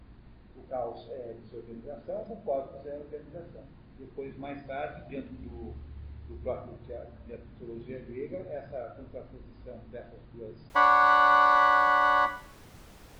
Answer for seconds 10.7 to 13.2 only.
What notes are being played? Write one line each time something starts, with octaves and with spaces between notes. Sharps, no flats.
D4 C#5 F#5 B5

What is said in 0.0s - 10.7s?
O caos é desorganização, o cosmos é organização. Depois, mais tarde, dentro do, do próprio teatro, da mitologia grega, essa contraposição dessas duas